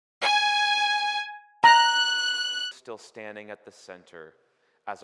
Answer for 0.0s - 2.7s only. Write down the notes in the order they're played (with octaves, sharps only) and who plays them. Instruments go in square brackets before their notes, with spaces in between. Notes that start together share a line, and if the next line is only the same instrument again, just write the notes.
[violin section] G#5
[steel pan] A#5 [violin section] F#6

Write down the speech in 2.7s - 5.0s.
still standing at the center as